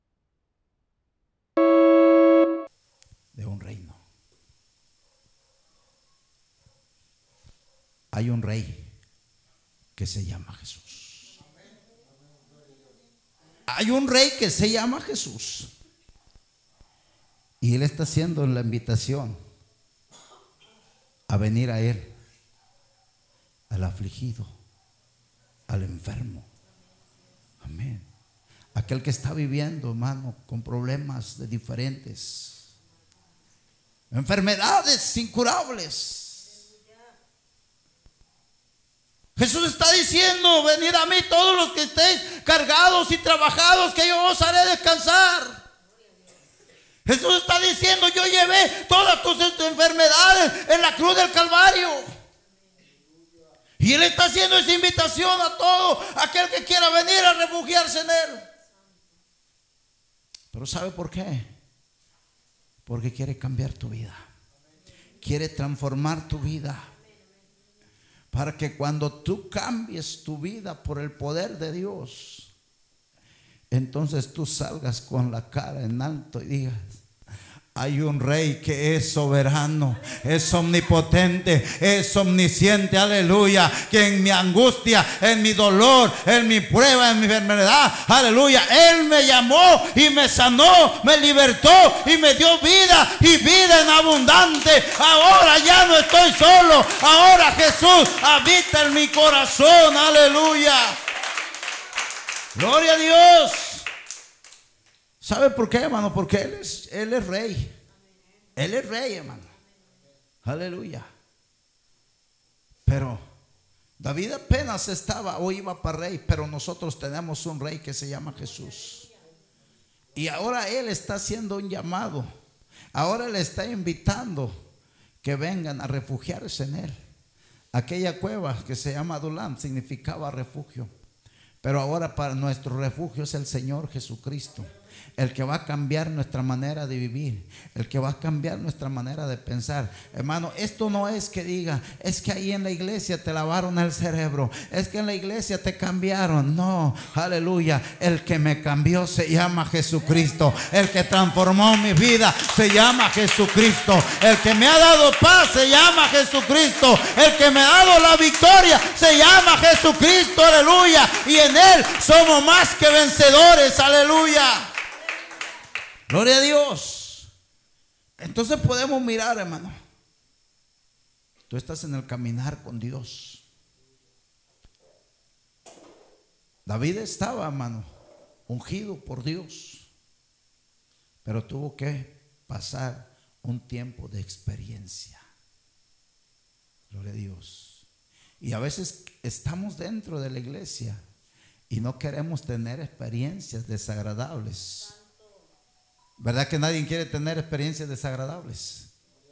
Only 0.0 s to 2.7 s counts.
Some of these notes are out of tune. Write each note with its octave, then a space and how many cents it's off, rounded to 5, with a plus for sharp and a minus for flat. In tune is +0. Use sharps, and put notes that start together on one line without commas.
E4 +0 C#5 +0